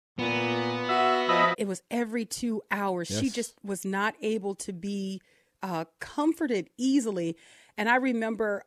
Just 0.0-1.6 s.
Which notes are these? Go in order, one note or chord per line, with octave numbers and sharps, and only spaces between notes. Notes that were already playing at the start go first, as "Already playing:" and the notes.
A#2 B3
F#4 E5
F3 D#5 E5 B5